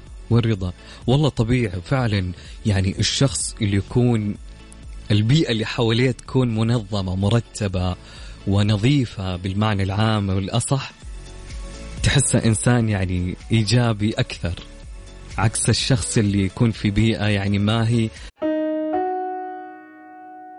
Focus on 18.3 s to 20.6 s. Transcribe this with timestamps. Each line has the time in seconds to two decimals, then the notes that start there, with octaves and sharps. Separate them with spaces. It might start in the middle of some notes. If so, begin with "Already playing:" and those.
18.42 D#4
18.93 F#4